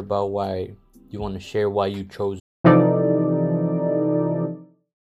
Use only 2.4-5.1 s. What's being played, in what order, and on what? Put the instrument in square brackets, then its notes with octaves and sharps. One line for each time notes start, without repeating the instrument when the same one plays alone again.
[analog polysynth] C3 E3 F3 D#4 A4 D5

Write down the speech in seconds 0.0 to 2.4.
about why you want to share why you chose